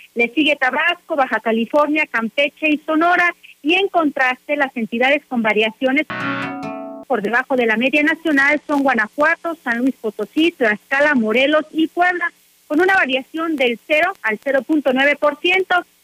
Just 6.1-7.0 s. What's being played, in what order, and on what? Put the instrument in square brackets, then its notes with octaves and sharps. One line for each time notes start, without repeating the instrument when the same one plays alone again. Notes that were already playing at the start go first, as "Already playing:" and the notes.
Already playing: [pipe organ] B2 F#3 A3 [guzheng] B3 D#4
[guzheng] C#4
B3
A3